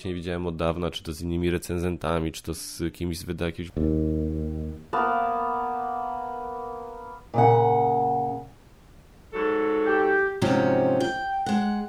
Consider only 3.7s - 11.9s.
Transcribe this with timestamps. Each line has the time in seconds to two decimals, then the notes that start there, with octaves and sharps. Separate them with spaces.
3.77 D#2
4.93 A#3 B3 A#4 A5
7.34 A#2 C#3 F#5
9.33 G#2 F#3 A4
9.86 G4
10.41 G#2 C3 F3 F#3 C#4 G4
11.00 G5
11.46 G#3 F#5